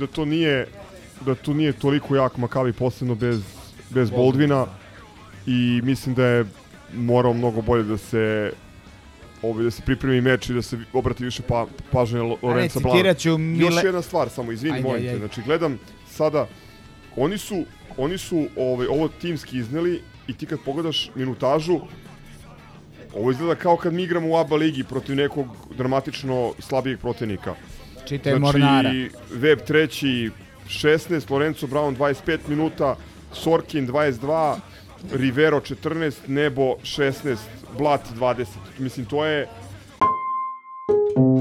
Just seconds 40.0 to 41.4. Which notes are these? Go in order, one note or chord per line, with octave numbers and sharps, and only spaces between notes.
C6
G#4
C3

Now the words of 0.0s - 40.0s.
da to nije da tu nije toliko jak Makabi posebno bez, bez Boldvina i mislim da je morao mnogo bolje da se ovaj, da se pripremi meč i da se obrati više pa, pažnje Lorenza Blana. Mile- Još jedna stvar, samo izvini, molim te. Znači, gledam sada, oni su, oni su ovaj, ovo timski izneli i ti kad pogledaš minutažu, ovo izgleda kao kad mi igramo u ABA ligi protiv nekog dramatično slabijeg protivnika. Čitaj Mornara. Web treći 16, Lorenzo Brown 25 minuta, Sorkin 22, Rivero 14, Nebo 16, Blat 20. Mislim, to je